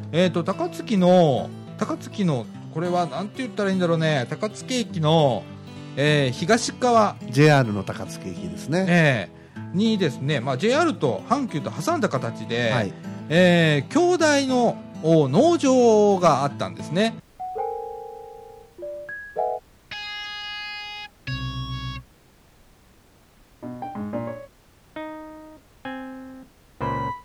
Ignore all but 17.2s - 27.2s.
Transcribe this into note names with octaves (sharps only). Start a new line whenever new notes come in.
F#5
A4 A#4 C5 G5 G#5
F4 D5
G#6
A4 B4 D#5 E5 F#5 G#5
G#4
B1 C3 C#5
B2
G5
G#2
A#2
C#5
D#4
C4 G#5
C#2 A#2 C5 B5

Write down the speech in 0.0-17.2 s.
えーと、高槻の、高槻の、これはなんて言ったらいいんだろうね、高槻駅の、えー東側、JR の高槻駅ですね。えーにですね、まあ、JR と阪急と挟んだ形で、はい。えー兄弟のお農場があったんですね。